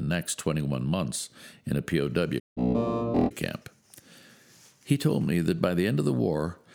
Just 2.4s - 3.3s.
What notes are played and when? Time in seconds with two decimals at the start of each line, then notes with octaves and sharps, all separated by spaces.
2.57 B1
2.74 A#2
3.14 E1